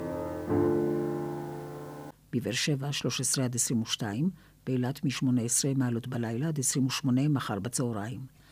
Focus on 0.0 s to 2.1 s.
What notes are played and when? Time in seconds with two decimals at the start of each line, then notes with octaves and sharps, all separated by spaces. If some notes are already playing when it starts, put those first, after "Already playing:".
Already playing: F1 F2 E3
0.47 D2 D3 F3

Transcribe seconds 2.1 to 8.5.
בבאר שבע 13 עד 22, באילת מ-18 מעלות בלילה עד 28 מחר בצהריים.